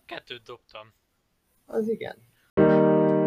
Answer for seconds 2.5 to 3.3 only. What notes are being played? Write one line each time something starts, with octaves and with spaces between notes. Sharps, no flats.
D#3 G3 A#3 D#4 G4